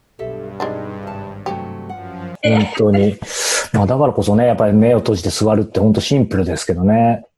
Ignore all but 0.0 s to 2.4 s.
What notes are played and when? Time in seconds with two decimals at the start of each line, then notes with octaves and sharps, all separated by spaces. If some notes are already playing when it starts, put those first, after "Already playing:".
0.19 B1 G2 G4 A4 E5
0.60 B1 G#3 C4 D4 D#4
1.03 G#1 C3 A5
1.46 G2 C3 F#3 A3 G4
1.89 F#2 F3 F#5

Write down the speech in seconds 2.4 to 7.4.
本当に。まあだからこそね、やっぱり目を閉じて座るって本当シンプルですけどね。